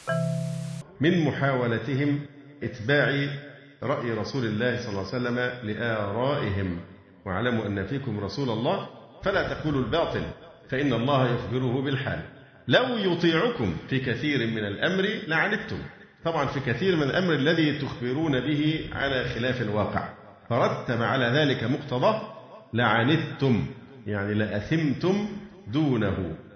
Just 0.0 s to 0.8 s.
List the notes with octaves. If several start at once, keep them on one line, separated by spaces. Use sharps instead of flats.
C3 E3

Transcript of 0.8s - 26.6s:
من محاولتهم اتباع رأي رسول الله صلى الله عليه وسلم لآرائهم. واعلموا أن فيكم رسول الله فلا تقولوا الباطل فإن الله يخبره بالحال. لو يطيعكم في كثير من الأمر لعنتم. طبعا في كثير من الأمر الذي تخبرون به على خلاف الواقع. فرتب على ذلك مقتضاه لعنتم. يعني لأثمتم دونه.